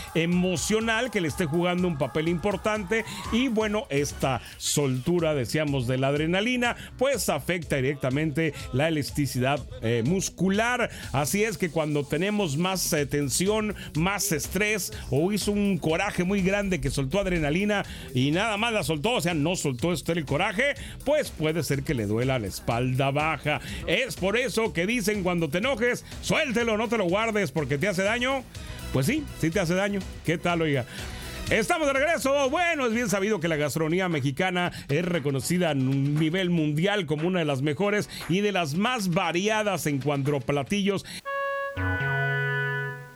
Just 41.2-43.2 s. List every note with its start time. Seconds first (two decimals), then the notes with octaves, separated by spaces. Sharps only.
41.26 C#5
41.77 F#2 B3
42.00 C#3